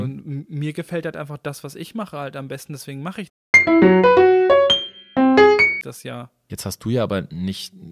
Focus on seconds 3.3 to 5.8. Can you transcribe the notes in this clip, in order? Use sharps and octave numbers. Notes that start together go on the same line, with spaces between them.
C7
E4
F#3
B4
F#4
C#5
G7
C4
G#4
C#7